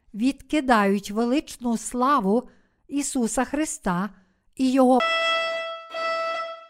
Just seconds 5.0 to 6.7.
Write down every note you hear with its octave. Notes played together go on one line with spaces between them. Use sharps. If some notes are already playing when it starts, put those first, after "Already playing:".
Already playing: E5
E5